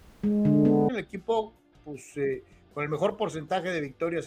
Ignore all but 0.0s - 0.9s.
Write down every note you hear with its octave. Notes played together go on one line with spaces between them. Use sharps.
G#3
D3
B3